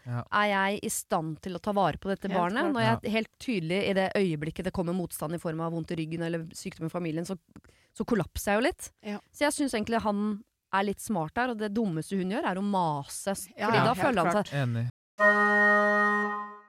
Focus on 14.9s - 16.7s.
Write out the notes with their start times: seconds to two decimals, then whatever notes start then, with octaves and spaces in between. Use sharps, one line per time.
15.20 G#3 D#5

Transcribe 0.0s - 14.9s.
Ja. Er jeg i stand til å ta vare på dette Helt barnet? klart. Når jeg helt tydelig i det øyeblikket det kommer motstand i form av vondt i ryggen eller sykdom i familien, så, så kollapser jeg jo litt. Ja. Så jeg syns egentlig han er litt smart der, og det dummeste hun gjør, er å mase. Fordi ja, da føler han seg klart.